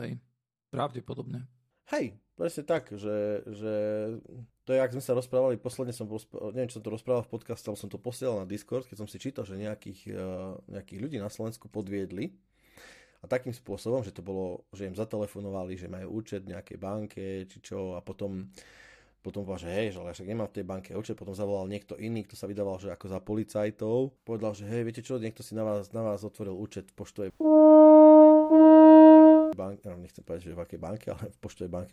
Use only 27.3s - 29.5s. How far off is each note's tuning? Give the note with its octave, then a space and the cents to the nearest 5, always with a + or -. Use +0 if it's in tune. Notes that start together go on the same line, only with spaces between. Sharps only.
D#4 -15
D#4 +20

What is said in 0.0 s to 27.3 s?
hej. Pravdepodobne. Hej, presne tak, že, že to je, ak sme sa rozprávali, posledne som, neviem, či som to rozprával v podcaste, ale som to posielal na Discord, keď som si čítal, že nejakých, nejakých ľudí na Slovensku podviedli a takým spôsobom, že to bolo, že im zatelefonovali, že majú účet v nejakej banke, či čo, a potom potom povedal, že hej, že ale však nemám v tej banke účet, potom zavolal niekto iný, kto sa vydával, že ako za policajtov. Povedal, že hej, viete čo, niekto si na vás, na vás otvoril účet v poštovej